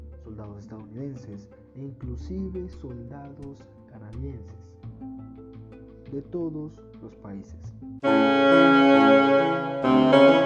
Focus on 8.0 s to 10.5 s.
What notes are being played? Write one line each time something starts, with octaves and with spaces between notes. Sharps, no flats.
A2 C#3 C#4
E3
A2
E3
D2 C3 C4
C#3 C#4
C#3 E3